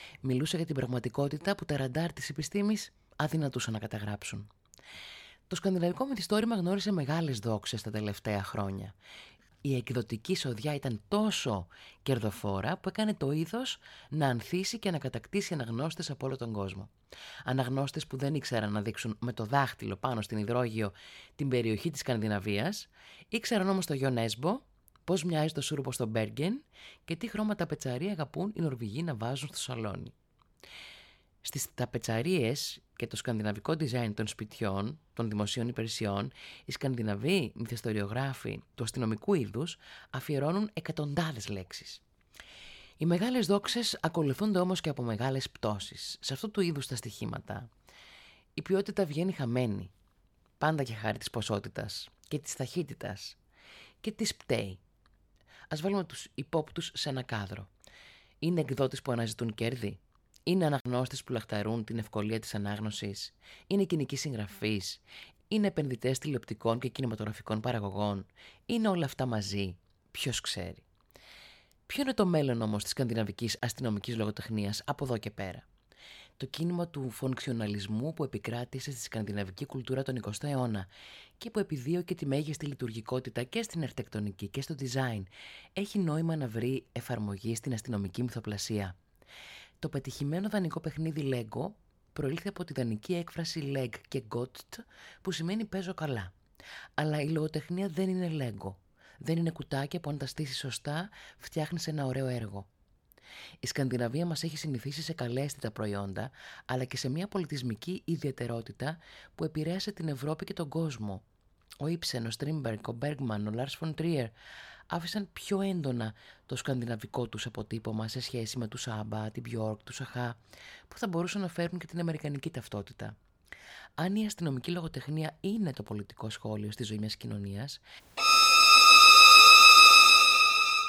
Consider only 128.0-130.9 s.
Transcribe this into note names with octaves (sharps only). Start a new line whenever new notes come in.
D#6 E6